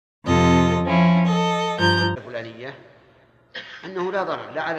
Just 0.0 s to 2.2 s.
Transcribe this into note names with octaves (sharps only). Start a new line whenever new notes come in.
F2 C3 F4 A4 D#5
F3 C#4 E4
A4 D#5
G2 F3 A#5 G6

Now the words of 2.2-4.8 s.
الفلانية أنه لا ضرر لا على